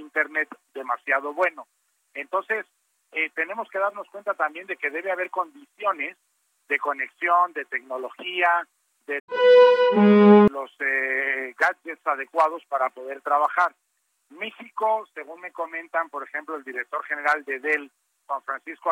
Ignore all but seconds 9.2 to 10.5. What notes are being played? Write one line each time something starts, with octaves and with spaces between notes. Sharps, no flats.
B4
G#3